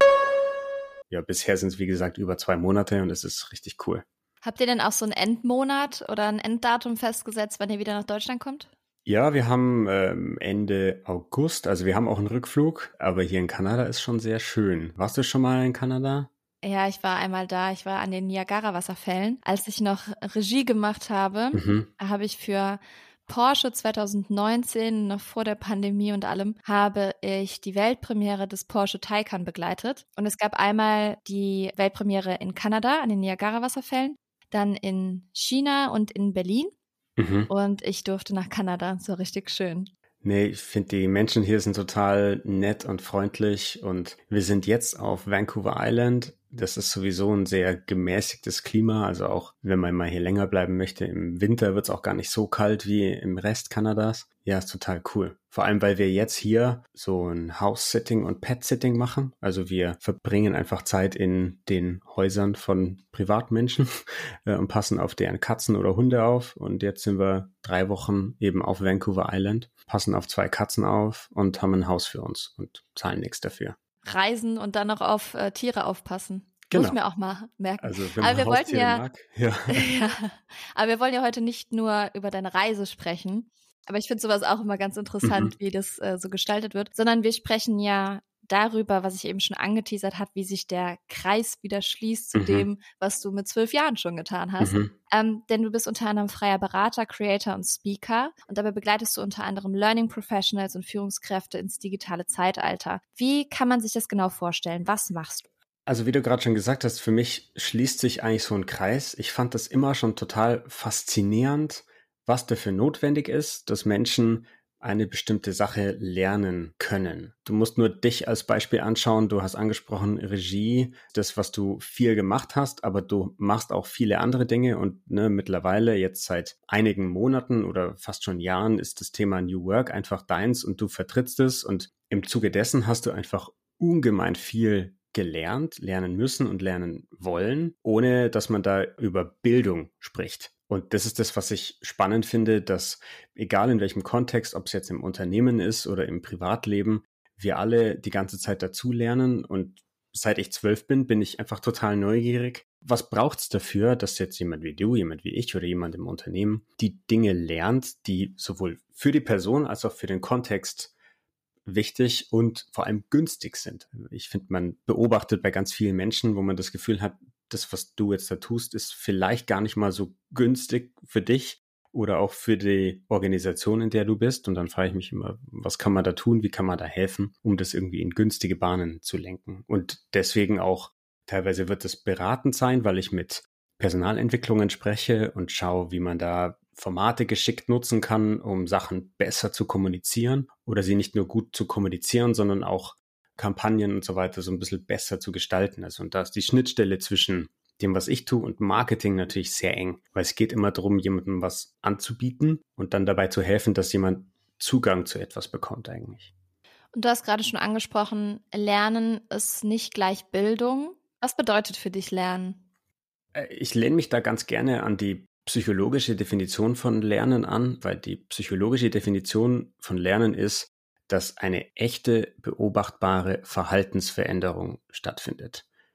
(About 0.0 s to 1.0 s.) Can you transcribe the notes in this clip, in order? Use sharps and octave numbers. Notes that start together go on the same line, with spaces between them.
C#5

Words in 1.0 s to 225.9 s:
Ja, bisher sind es wie gesagt über zwei Monate und es ist richtig cool. Habt ihr denn auch so einen Endmonat oder ein Enddatum festgesetzt, wann ihr wieder nach Deutschland kommt? Ja, wir haben ähm, Ende August, also wir haben auch einen Rückflug, aber hier in Kanada ist schon sehr schön. Warst du schon mal in Kanada? Ja, ich war einmal da. Ich war an den Niagara-Wasserfällen. Als ich noch Regie gemacht habe, mhm. habe ich für Porsche 2019, noch vor der Pandemie und allem, habe ich die Weltpremiere des Porsche Taycan begleitet. Und es gab einmal die Weltpremiere in Kanada an den Niagara-Wasserfällen, dann in China und in Berlin. Mhm. Und ich durfte nach Kanada. So richtig schön. Nee, ich finde, die Menschen hier sind total nett und freundlich und wir sind jetzt auf Vancouver Island das ist sowieso ein sehr gemäßigtes Klima. Also auch wenn man mal hier länger bleiben möchte, im Winter wird es auch gar nicht so kalt wie im Rest Kanadas. Ja, ist total cool. Vor allem, weil wir jetzt hier so ein House-Sitting und Pet-Sitting machen. Also wir verbringen einfach Zeit in den Häusern von Privatmenschen äh, und passen auf deren Katzen oder Hunde auf. Und jetzt sind wir drei Wochen eben auf Vancouver Island, passen auf zwei Katzen auf und haben ein Haus für uns und zahlen nichts dafür reisen und dann noch auf äh, Tiere aufpassen. Genau. Muss ich mir auch mal merken. Also, wenn man aber wir wollten ja, mag, ja. ja. Aber wir wollen ja heute nicht nur über deine Reise sprechen. Aber ich finde sowas auch immer ganz interessant, mhm. wie das äh, so gestaltet wird, sondern wir sprechen ja darüber, was ich eben schon angeteasert hat, wie sich der Kreis wieder schließt zu mhm. dem, was du mit zwölf Jahren schon getan hast. Mhm. Ähm, denn du bist unter anderem freier Berater, Creator und Speaker und dabei begleitest du unter anderem Learning Professionals und Führungskräfte ins digitale Zeitalter. Wie kann man sich das genau vorstellen? Was machst du? Also wie du gerade schon gesagt hast, für mich schließt sich eigentlich so ein Kreis. Ich fand das immer schon total faszinierend, was dafür notwendig ist, dass Menschen eine bestimmte Sache lernen können. Du musst nur dich als Beispiel anschauen. Du hast angesprochen Regie, das, was du viel gemacht hast, aber du machst auch viele andere Dinge und ne, mittlerweile jetzt seit einigen Monaten oder fast schon Jahren ist das Thema New Work einfach deins und du vertrittst es und im Zuge dessen hast du einfach ungemein viel gelernt, lernen müssen und lernen wollen, ohne dass man da über Bildung spricht. Und das ist das, was ich spannend finde, dass egal in welchem Kontext, ob es jetzt im Unternehmen ist oder im Privatleben, wir alle die ganze Zeit dazulernen. Und seit ich zwölf bin, bin ich einfach total neugierig. Was braucht's dafür, dass jetzt jemand wie du, jemand wie ich oder jemand im Unternehmen die Dinge lernt, die sowohl für die Person als auch für den Kontext wichtig und vor allem günstig sind. Ich finde, man beobachtet bei ganz vielen Menschen, wo man das Gefühl hat, das, was du jetzt da tust, ist vielleicht gar nicht mal so günstig für dich oder auch für die Organisation, in der du bist. Und dann frage ich mich immer, was kann man da tun? Wie kann man da helfen, um das irgendwie in günstige Bahnen zu lenken? Und deswegen auch teilweise wird es beratend sein, weil ich mit Personalentwicklungen spreche und schaue, wie man da Formate geschickt nutzen kann, um Sachen besser zu kommunizieren oder sie nicht nur gut zu kommunizieren, sondern auch Kampagnen und so weiter so ein bisschen besser zu gestalten. Also und da ist die Schnittstelle zwischen dem, was ich tue und Marketing natürlich sehr eng, weil es geht immer darum, jemandem was anzubieten und dann dabei zu helfen, dass jemand Zugang zu etwas bekommt eigentlich. Und du hast gerade schon angesprochen, Lernen ist nicht gleich Bildung. Was bedeutet für dich Lernen? Äh, ich lehne mich da ganz gerne an die psychologische Definition von Lernen an, weil die psychologische Definition von Lernen ist, dass eine echte beobachtbare Verhaltensveränderung stattfindet.